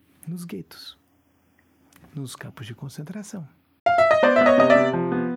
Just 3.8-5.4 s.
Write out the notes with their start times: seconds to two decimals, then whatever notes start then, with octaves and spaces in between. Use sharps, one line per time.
3.86 F5
3.98 E5
4.11 D#5
4.23 B3 C5 D5
4.36 B3 E5
4.46 C#5 D#5
4.58 C3 D#5
4.70 D5 E5
4.75 C3
4.93 F3
5.12 B3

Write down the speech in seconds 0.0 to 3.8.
nos guetos nos campos de concentração.